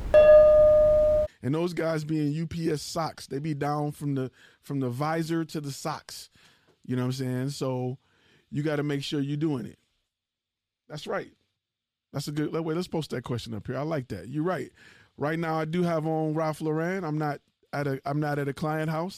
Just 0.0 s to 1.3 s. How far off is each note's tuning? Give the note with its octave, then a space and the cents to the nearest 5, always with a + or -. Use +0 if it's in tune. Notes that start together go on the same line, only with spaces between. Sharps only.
D#5 -40